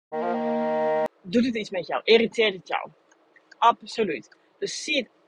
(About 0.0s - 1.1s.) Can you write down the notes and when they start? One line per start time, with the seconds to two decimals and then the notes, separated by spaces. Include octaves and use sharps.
0.11 D#3 A#3
0.22 F3
0.34 D#3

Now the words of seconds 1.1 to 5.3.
doet het iets met jou? Irriteert het jou? Absoluut. Dus zie het